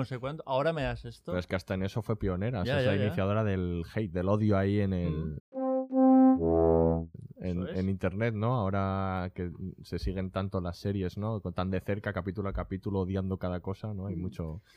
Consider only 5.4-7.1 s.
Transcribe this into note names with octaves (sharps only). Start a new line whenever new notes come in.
C4
C4
E2